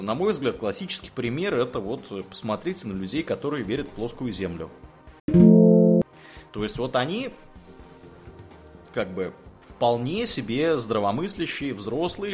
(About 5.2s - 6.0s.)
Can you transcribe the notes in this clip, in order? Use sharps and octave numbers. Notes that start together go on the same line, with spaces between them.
D#4
F3
A3